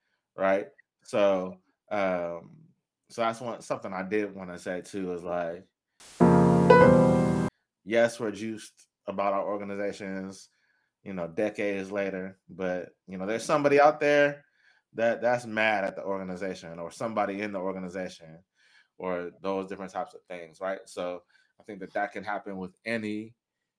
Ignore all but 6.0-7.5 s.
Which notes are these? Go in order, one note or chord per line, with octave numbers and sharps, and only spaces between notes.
F2 C#3 F3 A#3
B4
E2 B2 G3 C5